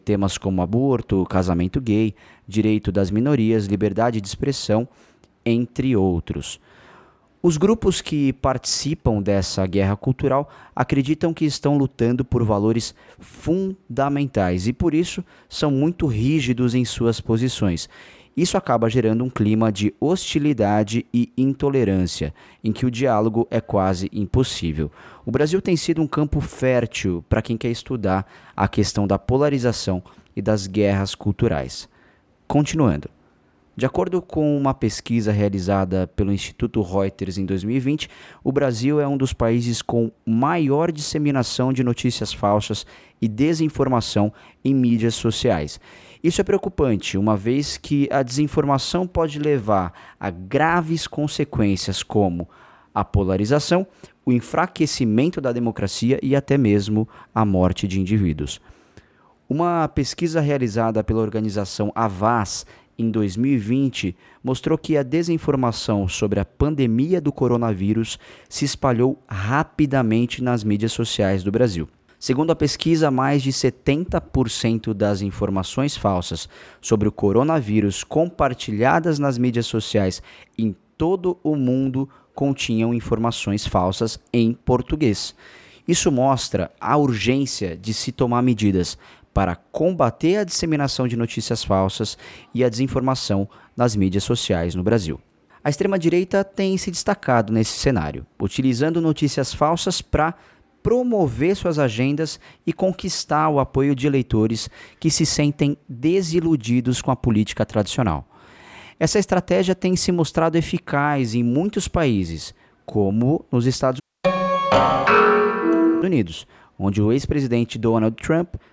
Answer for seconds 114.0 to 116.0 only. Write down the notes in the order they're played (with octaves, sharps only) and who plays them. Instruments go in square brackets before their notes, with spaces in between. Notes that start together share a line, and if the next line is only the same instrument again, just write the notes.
[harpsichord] F#3 [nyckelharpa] C#5
[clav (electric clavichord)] D#2 C3 [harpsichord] G#2 C#4 D#4
[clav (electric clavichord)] F#3 G3 A3 [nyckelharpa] A#3 A#4 [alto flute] G#4
[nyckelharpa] B3 [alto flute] E4